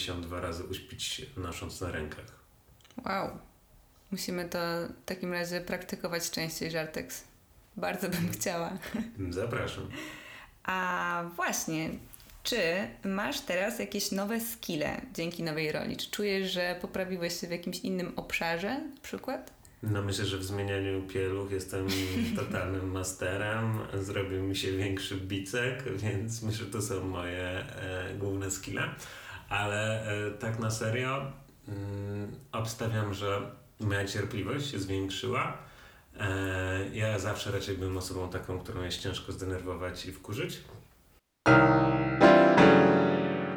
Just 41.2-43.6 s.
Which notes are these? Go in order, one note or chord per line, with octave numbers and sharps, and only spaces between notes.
C2 D#3 C#5 F6
E3 G3 C4 D4 E4 F4
G2 C#3 E3 F#3 G3 A3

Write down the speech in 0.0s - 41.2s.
się dwa razy uśpić nosząc na rękach. Wow. Musimy to w takim razie praktykować częściej, Żarteks. Bardzo bym chciała. Zapraszam. A właśnie, czy masz teraz jakieś nowe skille dzięki nowej roli? Czy czujesz, że poprawiłeś się w jakimś innym obszarze na przykład? No myślę, że w zmienianiu pieluch jestem totalnym masterem. Zrobił mi się większy bicek, więc myślę, że to są moje e, główne skille. Ale e, tak na serio mm, obstawiam, że moja cierpliwość się zwiększyła. E, ja zawsze raczej byłem osobą taką, którą jest ciężko zdenerwować i wkurzyć.